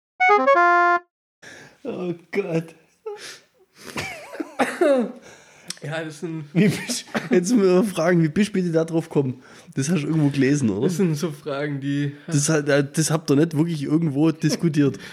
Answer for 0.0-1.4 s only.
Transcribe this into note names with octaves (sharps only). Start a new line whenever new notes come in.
F#5
G#4
C4
C#5
F4